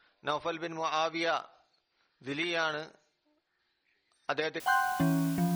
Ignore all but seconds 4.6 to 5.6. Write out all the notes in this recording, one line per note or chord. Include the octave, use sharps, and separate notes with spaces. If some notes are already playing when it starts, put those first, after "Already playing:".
F#5 G5 C6 F#6 G6
E3 C#4
F3